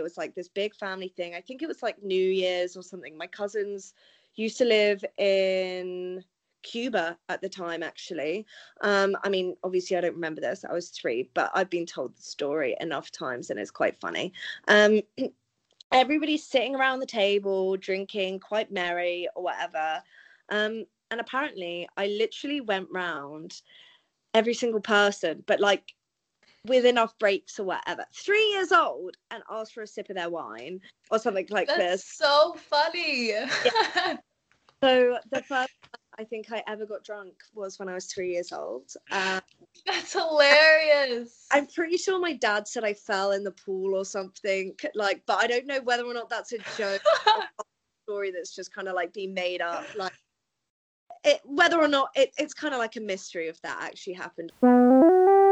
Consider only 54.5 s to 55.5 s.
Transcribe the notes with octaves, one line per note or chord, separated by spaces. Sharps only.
B3
C4
E4
F#4
G4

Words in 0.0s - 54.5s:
It was like this big family thing. I think it was like New Year's or something. My cousins used to live in Cuba at the time, actually. Um, I mean, obviously, I don't remember this. I was three, but I've been told the story enough times and it's quite funny. Um, everybody's sitting around the table, drinking, quite merry or whatever. Um, and apparently I literally went round every single person, but like with enough breaks or whatever. Three years old and asked for a sip of their wine or something like That's this. So funny. Yeah. so the first I think I ever got drunk was when I was three years old. Um, that's hilarious. I'm pretty sure my dad said I fell in the pool or something. Like, but I don't know whether or not that's a joke story that's just kind of like being made up. Like, it, whether or not it, it's kind of like a mystery if that actually happened